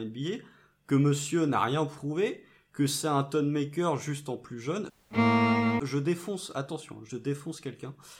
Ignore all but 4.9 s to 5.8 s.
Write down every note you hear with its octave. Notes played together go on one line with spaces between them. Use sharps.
A2 A#3